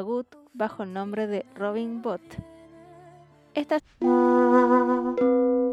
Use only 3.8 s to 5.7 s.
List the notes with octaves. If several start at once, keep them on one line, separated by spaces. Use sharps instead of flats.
B3 F4 G5
C4 B4